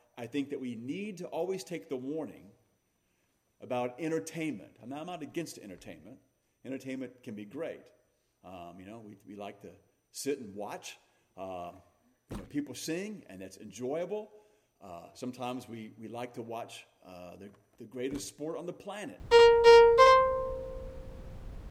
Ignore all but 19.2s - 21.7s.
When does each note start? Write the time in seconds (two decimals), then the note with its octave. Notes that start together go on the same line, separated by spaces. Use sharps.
19.32 A#4
19.64 A#4
19.98 C5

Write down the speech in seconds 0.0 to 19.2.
I think that we need to always take the warning about entertainment. I'm not, I'm not against entertainment. Entertainment can be great. Um, you know, we, we like to sit and watch uh, you know, people sing, and that's enjoyable. Uh, sometimes we, we like to watch uh, the, the greatest sport on the planet